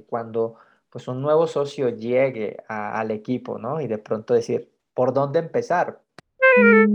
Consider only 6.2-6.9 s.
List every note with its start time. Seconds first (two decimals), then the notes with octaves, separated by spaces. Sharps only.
6.42 C5
6.52 B4
6.57 G#3
6.63 A#4
6.72 A4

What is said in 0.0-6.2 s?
cuando pues un nuevo socio llegue al equipo, ¿no? Y de pronto decir, ¿por dónde empezar?